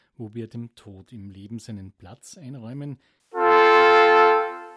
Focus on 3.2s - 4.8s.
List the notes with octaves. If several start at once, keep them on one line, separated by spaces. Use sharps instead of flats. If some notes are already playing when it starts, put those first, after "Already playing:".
C4 F4 A4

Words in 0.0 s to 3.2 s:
wo wir dem Tod im Leben seinen Platz einräumen,